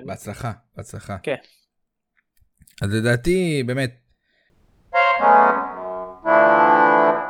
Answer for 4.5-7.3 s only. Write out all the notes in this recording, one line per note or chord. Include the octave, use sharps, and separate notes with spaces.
C5 C#5 F5 A#5 C6
F#3 G#3 A3 B3 C#4
F#2
D3 E3 F3 A3 D4 E4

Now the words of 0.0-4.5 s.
בהצלחה, בהצלחה. כן. אז לדעתי, באמת,